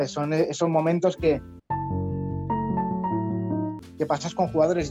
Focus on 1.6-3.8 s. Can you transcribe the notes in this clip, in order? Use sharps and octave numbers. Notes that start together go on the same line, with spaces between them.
F#1 A5
F#2
F#1
F#1
A3 A#5
F#3
A5
F#3
A#5
A2
F#3
D#4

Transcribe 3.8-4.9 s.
que pasas con jugadores.